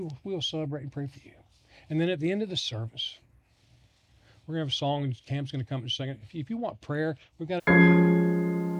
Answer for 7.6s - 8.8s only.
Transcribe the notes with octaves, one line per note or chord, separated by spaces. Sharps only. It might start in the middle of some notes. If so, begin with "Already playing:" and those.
F3 G#3 C#4 G#6 C7